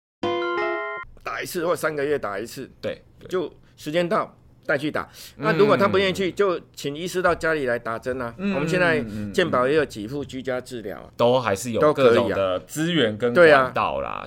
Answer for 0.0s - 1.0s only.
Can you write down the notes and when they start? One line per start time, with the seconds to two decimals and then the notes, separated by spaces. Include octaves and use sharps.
0.23 F4 B4 G7
0.42 C6 F6
0.57 G#4 E5 A#6 C7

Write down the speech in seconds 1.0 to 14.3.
打一次，或三个月打一次，对，就时间到。带去打，那如果他不愿意去，就请医师到家里来打针啊。我们现在健保也有几副居家治疗，都还是有各种的资源跟管道啦。